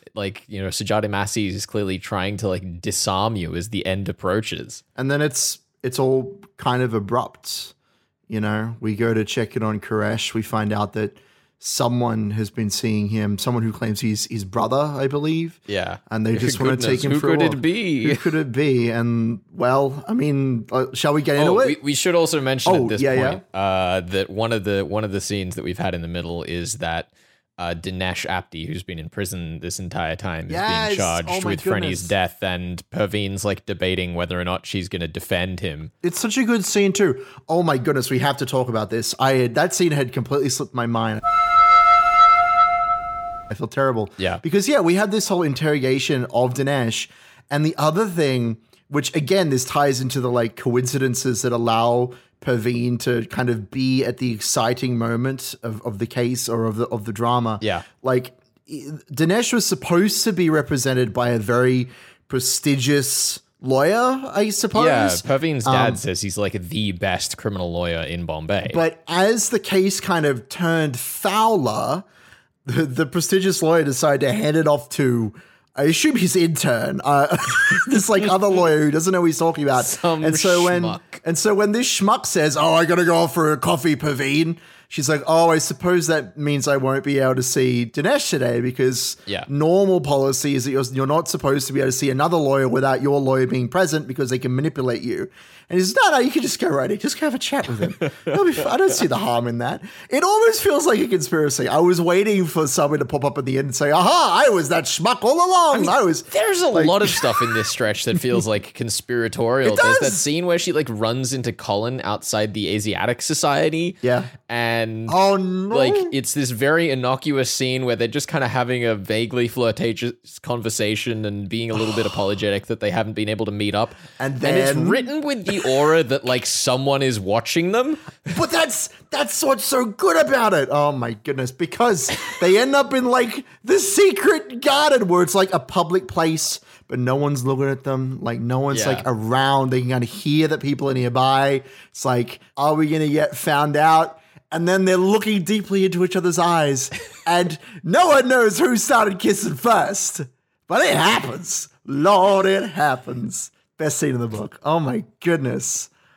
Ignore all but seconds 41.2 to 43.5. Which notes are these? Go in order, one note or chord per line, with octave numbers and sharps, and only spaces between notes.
F5 E6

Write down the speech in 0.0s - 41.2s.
like you know Sujata Massey is clearly trying to like disarm you as the end approaches and then it's it's all kind of abrupt. You know, we go to check it on Koresh. We find out that someone has been seeing him. Someone who claims he's his brother, I believe. yeah And they just want to take him who for a could walk. it be Who could it be? And well, I mean, uh, shall we get into Oh, it? we, we should also mention Oh, at this yeah, yeah. point uh, that one of the one of the scenes that we've had in the middle is that uh, Dinesh Apte, who's been in prison this entire time, is Yes! being charged Oh with. Freny's death, and Perveen's like debating whether or not she's going to defend him. It's such a good scene too. Oh my goodness, we have to talk about this. I that scene had completely slipped my mind.